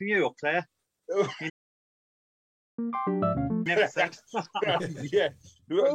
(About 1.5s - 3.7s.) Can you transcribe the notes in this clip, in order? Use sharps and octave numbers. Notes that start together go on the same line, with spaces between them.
A#3
G5 C6 D6
F#3 D4 G4
G#2 F3 D5 E5 E6
D2 B2 C#4 F5
F3 A3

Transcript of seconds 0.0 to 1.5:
for you or Claire? You